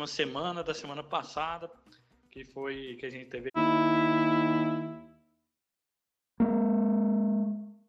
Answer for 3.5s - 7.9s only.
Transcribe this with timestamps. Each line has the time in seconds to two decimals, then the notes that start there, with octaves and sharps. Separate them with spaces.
3.57 D#2 E4
6.40 G#3 A#3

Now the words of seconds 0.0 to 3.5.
uma semana, da semana passada, que foi que a gente teve